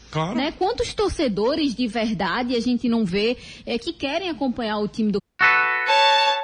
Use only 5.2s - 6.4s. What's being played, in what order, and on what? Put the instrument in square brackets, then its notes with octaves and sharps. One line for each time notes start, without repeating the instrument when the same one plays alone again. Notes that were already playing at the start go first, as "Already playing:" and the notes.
[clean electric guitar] F#4 A4 B4
[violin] C#5 A5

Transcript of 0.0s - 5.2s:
Claro. Né? Quantos torcedores de verdade a gente não vê é, que querem acompanhar o time do